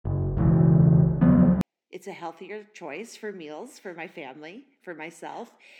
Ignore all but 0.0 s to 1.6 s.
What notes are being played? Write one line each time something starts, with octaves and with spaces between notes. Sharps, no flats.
F#1
E1 C#2 E3
C#2 F3 F#3 B3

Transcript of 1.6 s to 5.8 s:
It's a healthier choice for meals for my family, for myself.